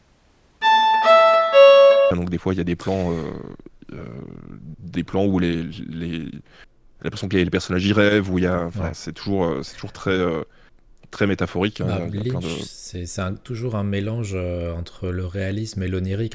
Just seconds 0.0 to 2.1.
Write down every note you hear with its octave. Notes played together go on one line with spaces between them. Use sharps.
A5
E5
C#5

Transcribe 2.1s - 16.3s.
Hein, donc des fois, il y a des plans, des plans où les, les l'impression que les, personnages y rêvent, où il y a, c'est toujours, c'est toujours très très métaphorique. Hein, bah, c'est toujours un mélange euh, entre le réalisme et l'onirique.